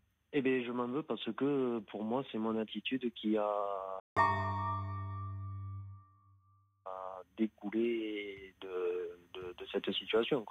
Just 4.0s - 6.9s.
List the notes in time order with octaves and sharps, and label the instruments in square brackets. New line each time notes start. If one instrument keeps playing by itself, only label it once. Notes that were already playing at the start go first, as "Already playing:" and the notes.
[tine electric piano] G2 [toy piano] G4 E5 A#5 [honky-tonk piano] C#6 D6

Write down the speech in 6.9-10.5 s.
découlé de, de, cette situation.